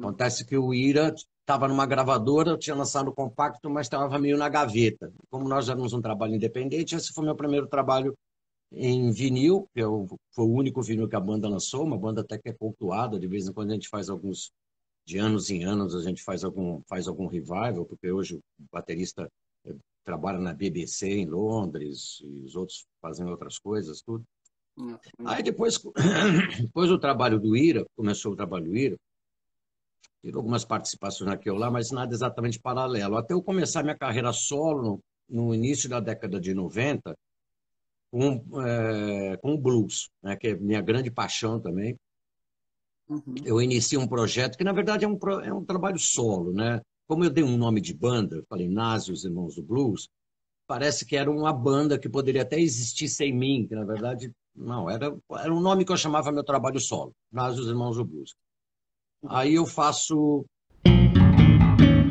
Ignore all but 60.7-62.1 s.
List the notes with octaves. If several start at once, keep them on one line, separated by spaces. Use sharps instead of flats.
B1 F3
D1 F#2
A1 D#2 D3
G#1
D#2 G#2 C#4